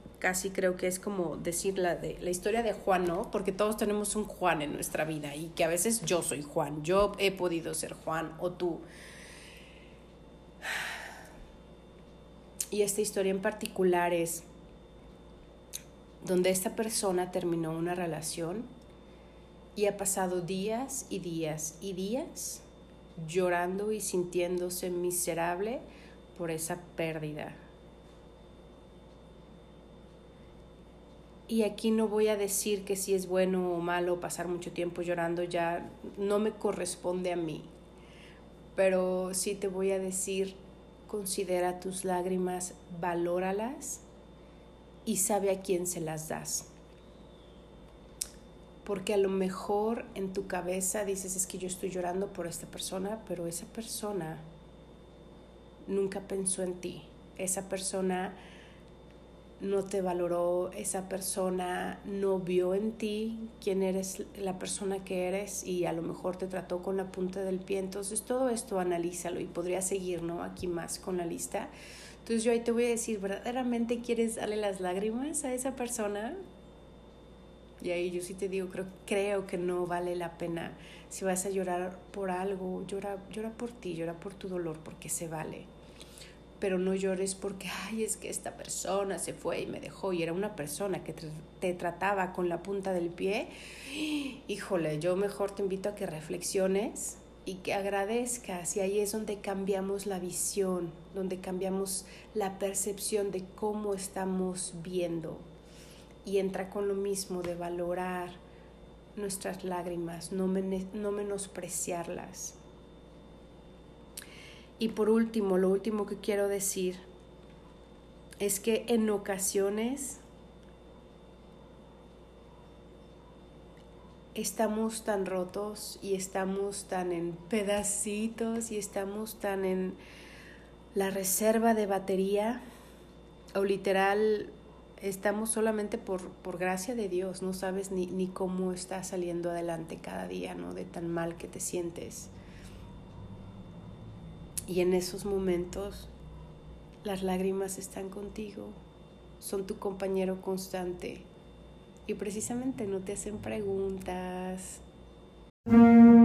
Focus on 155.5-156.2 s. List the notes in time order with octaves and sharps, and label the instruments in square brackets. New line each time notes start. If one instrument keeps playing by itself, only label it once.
[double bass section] A#3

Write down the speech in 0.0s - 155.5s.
casi creo que es como decir la, de, la historia de Juan, ¿no? Porque todos tenemos un Juan en nuestra vida y que a veces yo soy Juan, yo he podido ser Juan o tú. Y esta historia en particular es donde esta persona terminó una relación y ha pasado días y días y días llorando y sintiéndose miserable por esa pérdida. Y aquí no voy a decir que si es bueno o malo pasar mucho tiempo llorando, ya no me corresponde a mí. Pero sí te voy a decir, considera tus lágrimas, valóralas y sabe a quién se las das. Porque a lo mejor en tu cabeza dices es que yo estoy llorando por esta persona, pero esa persona nunca pensó en ti. Esa persona no te valoró, esa persona no vio en ti quién eres la persona que eres y a lo mejor te trató con la punta del pie. Entonces todo esto analízalo y podría seguir, ¿no? Aquí más con la lista. Entonces yo ahí te voy a decir, ¿verdaderamente quieres darle las lágrimas a esa persona? Y ahí yo sí te digo, creo, creo que no vale la pena. Si vas a llorar por algo, llora, llora por ti, llora por tu dolor, porque se vale pero no llores porque, ay, es que esta persona se fue y me dejó y era una persona que te trataba con la punta del pie. Híjole, yo mejor te invito a que reflexiones y que agradezcas y ahí es donde cambiamos la visión, donde cambiamos la percepción de cómo estamos viendo y entra con lo mismo de valorar nuestras lágrimas, no, no menospreciarlas. Y por último, lo último que quiero decir es que en ocasiones estamos tan rotos y estamos tan en pedacitos y estamos tan en la reserva de batería o literal estamos solamente por, por gracia de Dios, no sabes ni, ni cómo está saliendo adelante cada día, ¿no? De tan mal que te sientes. Y en esos momentos las lágrimas están contigo, son tu compañero constante y precisamente no te hacen preguntas,